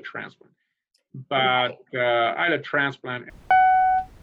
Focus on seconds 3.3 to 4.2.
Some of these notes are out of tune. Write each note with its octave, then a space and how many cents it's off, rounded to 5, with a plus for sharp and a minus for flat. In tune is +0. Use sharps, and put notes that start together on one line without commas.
F#5 +20